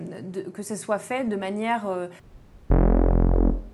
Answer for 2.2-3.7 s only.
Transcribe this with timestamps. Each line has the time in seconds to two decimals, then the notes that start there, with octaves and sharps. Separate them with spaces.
2.70 F1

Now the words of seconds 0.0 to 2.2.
que ce soit fait de manière